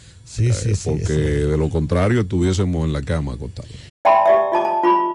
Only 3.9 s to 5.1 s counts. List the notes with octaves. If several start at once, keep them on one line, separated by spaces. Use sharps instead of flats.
D5 E5 G5 A5 B5 C6
G4 D5 E5
F4 D#5 A5 D6
A5
F4 B5 D6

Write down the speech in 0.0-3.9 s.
Sí, sí, Eh, sí, porque sí. de lo contrario estuviésemos en la cama acostados.